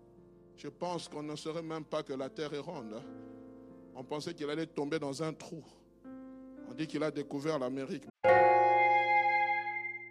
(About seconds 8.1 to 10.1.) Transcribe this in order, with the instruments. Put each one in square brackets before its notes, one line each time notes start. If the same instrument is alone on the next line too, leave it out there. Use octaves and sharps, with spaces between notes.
[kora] A#2 F#4 [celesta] C5 A#6 [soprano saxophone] G#5 [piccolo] C7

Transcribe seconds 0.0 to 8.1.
je pense qu'on ne saurait même pas que la terre est ronde. Hein. On pensait qu'il allait tomber dans un trou. On dit qu'il a découvert l'Amérique.